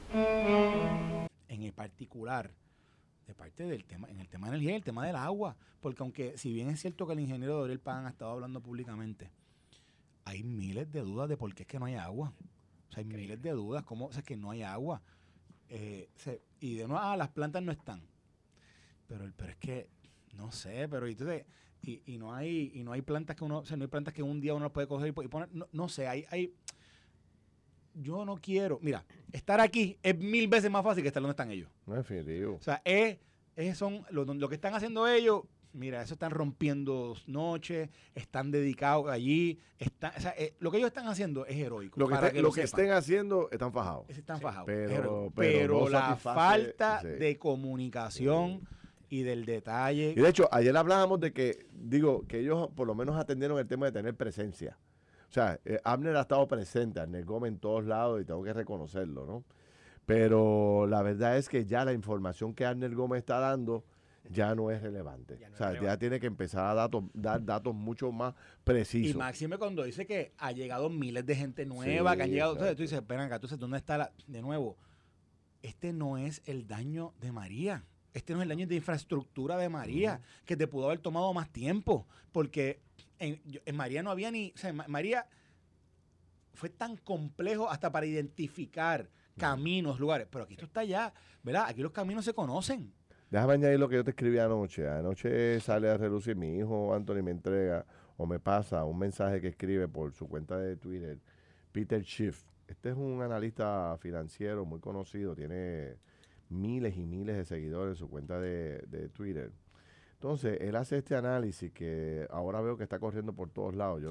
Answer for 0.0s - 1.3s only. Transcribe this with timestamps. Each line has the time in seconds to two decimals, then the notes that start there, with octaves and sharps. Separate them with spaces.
0.11 A3
0.44 G#3
0.76 E3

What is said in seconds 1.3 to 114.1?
en el particular, de parte del tema, en el tema de energía y el tema del agua. Porque aunque, si bien es cierto que el ingeniero Doriel Pan ha estado hablando públicamente, hay miles de dudas de por qué es que no hay agua. O sea, hay miles de dudas, cómo o sea, es que no hay agua. Eh, y de nuevo, ah, las plantas no están. Pero, pero es que, no sé, pero y, y, no hay y no hay plantas que uno, o sea, no hay plantas que un día uno puede coger y, poner, no, sé, hay, hay, yo no quiero, mira, estar aquí es mil veces más fácil que estar donde están ellos. No es definitivo. O sea, es, son, lo, lo que están haciendo ellos Mira, eso están rompiendo noches, están dedicados allí. Está, o sea, eh, lo que ellos están haciendo es heroico. Lo que, lo, que estén haciendo están fajados. Están fajados. Pero, pero, la falta de comunicación y del detalle. Y de hecho, ayer hablábamos de que, digo, que ellos por lo menos atendieron el tema de tener presencia. O sea, eh, Abner ha estado presente, Abner Gómez en todos lados y tengo que reconocerlo, ¿no? Pero la verdad es que ya la información que Abner Gómez está dando ya no es relevante. o sea, ya tiene que empezar a dar datos mucho más precisos. Y Máxime cuando dice que ha llegado miles de gente nueva, que han llegado, entonces tú dices, espera acá, entonces, ¿dónde está la, de nuevo? Este no es el daño de María. Este no es el daño de infraestructura de María, que te pudo haber tomado más tiempo, porque en, en María no había ni, o sea, María fue tan complejo hasta para identificar caminos, lugares, pero aquí esto está ya, ¿verdad? Aquí los caminos se conocen. Déjame añadir lo que yo te escribí anoche. Anoche sale a relucir mi hijo Anthony me entrega o me pasa un mensaje que escribe por su cuenta de Twitter, Peter Schiff. Este es un analista financiero muy conocido, tiene miles y miles de seguidores en su cuenta de, de Twitter. Entonces, él hace este análisis que ahora veo que está corriendo por todos lados, yo